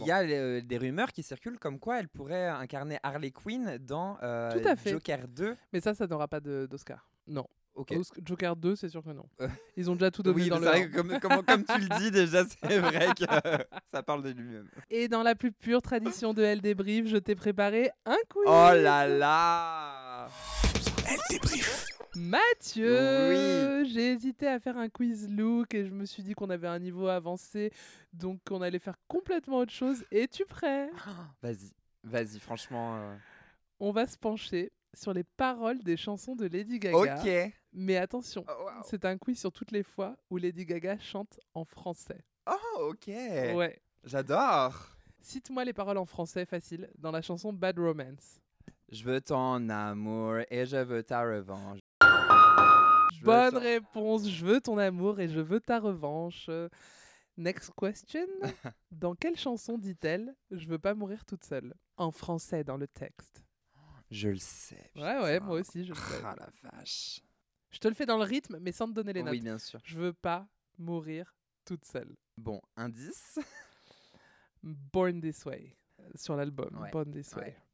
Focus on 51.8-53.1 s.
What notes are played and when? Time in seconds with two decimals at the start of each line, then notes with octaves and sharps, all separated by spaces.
52.01 F6
52.30 D#6
52.58 D#6